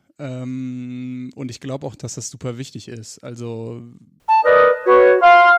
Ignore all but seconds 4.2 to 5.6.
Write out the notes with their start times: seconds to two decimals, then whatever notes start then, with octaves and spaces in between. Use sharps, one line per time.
4.28 A5
4.45 A#4 B4 D5 D#5
4.86 F#4 B4 C#5
5.22 F5 C6